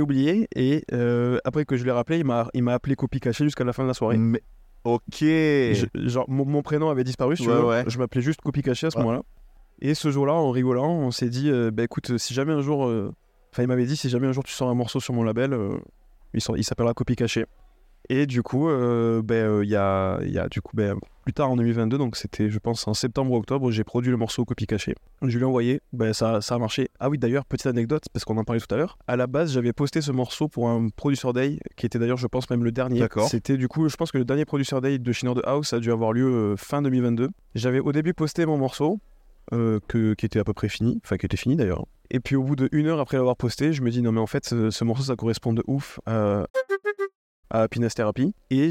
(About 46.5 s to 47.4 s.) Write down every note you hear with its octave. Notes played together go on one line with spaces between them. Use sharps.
C5
G4
G#4
G4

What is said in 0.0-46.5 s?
oublié et euh, après que je l'ai rappelé, il m'a appelé copie cachée jusqu'à la fin de la soirée. Mais... Ok Je- genre, mon, mon prénom avait disparu, si Ouais, veux. ouais. Je m'appelais juste copie cachée à ce Ouais. moment-là. Et ce jour-là, en rigolant, on s'est dit, euh, bah écoute, si jamais un jour. euh, Enfin, il m'avait dit, si jamais un jour tu sors un morceau sur mon label, euh, il s'appellera copie cachée. Et du coup, euh, ben, euh, il y, a, y a du coup, ben, plus tard en 2022, donc c'était, je pense, en septembre ou octobre, j'ai produit le morceau copie cachée. Je lui ai envoyé, ben, ça, ça a marché. Ah oui, d'ailleurs, petite anecdote, parce qu'on en parlait tout à l'heure. À la base, j'avais posté ce morceau pour un Producer Day, qui était d'ailleurs, je pense, même le dernier. D'accord. C'était du coup, je pense que le dernier Producer Day de Shinner de House a dû avoir lieu euh, fin 2022. J'avais au début posté mon morceau, que, qui était à peu près fini, enfin qui était fini d'ailleurs. Et puis au bout de une heure après l'avoir posté, je me dis non mais en fait ce, ce morceau ça correspond de ouf euh,